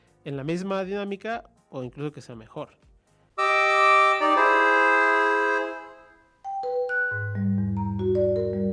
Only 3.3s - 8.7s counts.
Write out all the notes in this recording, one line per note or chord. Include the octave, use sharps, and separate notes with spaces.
G4 D#5 D6 E6
D#4 G4 D5
E4 G#4 C5
G5
B4
F#6
G#2
G3
E2
A#5
F#4
D5
A#4
G3